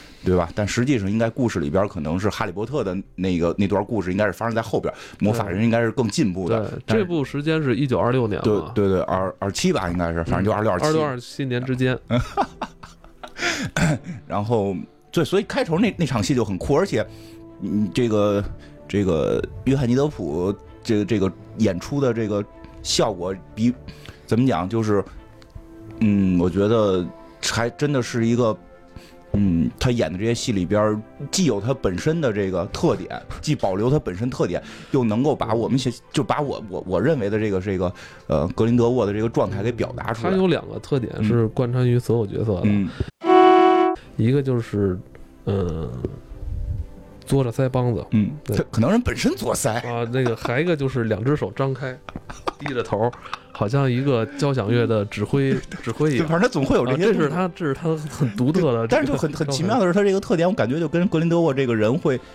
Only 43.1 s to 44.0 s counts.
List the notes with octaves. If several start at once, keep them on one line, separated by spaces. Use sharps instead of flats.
E4 F#4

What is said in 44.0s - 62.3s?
一个就是嗯，嘬着腮帮子，嗯，对。他可能人本身嘬腮， 啊，那个还一个就是两只手张开，低着头，好像一个交响乐的指挥 指挥一对，样。反正他总会有这啊，些。这是他，这是他很独特的，但是就很很奇妙的是，他这个特点，我感觉就跟格林德沃这个人会